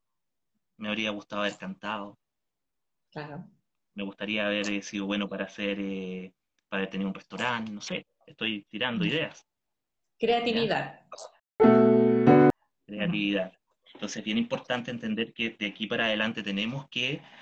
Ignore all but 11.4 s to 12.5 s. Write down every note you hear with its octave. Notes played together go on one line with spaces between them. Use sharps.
B2 A3 F#4 A4
D3 B3 F#4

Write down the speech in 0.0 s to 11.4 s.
Me habría gustado haber cantado. Claro. Me gustaría haber sido bueno para hacer eh, para tener un restaurante, no sé, estoy tirando ideas. Creatividad.